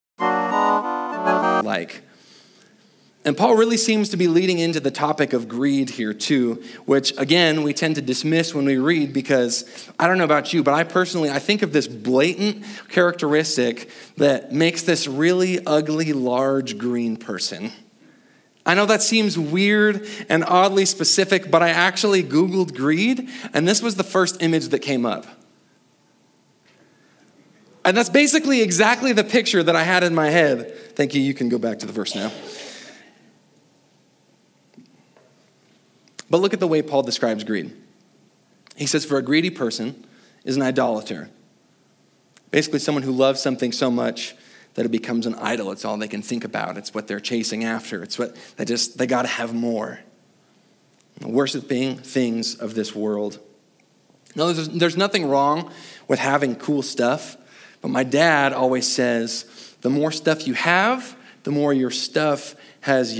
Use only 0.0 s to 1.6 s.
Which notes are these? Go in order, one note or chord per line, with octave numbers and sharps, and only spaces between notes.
F#3 A#3 D4 F#4 C6
G#3 B3 D4 A#5
B3 D4 F4
F#3 A3 D4 A5
G#5
F#3 A#3 D#4 G5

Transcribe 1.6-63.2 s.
like. And Paul really seems to be leading into the topic of greed here, too, which again, we tend to dismiss when we read because I don't know about you, but I personally, I think of this blatant characteristic that makes this really ugly, large green person. I know that seems weird and oddly specific, but I actually Googled greed, and this was the first image that came up. And that's basically exactly the picture that I had in my head. Thank you. You can go back to the verse now. But look at the way Paul describes greed. He says, For a greedy person is an idolater. Basically, someone who loves something so much that it becomes an idol. It's all they can think about. It's what they're chasing after. It's what they just, they got to have more. Worshipping things of this world. No, there's, there's nothing wrong with having cool stuff, but my dad always says the more stuff you have, the more your stuff has